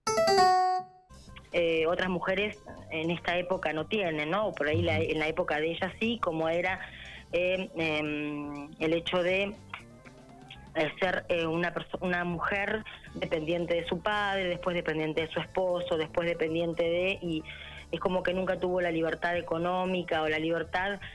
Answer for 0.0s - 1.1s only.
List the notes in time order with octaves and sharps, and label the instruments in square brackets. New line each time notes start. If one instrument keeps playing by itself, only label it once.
[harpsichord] A4
E5
G4
F#4